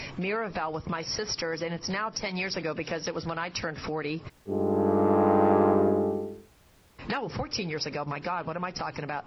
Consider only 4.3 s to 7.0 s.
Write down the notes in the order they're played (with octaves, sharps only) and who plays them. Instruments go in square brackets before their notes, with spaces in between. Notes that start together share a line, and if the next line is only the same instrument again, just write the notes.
[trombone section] G2 G#3 D#4 F4 G4 A4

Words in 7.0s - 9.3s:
No, 14 years ago. My God, what am I talking about?